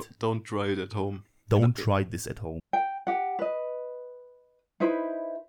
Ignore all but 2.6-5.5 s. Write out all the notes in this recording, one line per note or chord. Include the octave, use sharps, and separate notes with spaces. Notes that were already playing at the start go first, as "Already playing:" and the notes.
G5
G4 F#5
B4 D#5
D#4 E4 B4 C5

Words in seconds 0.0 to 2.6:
Do- Don't try it at home. Don't try this at home.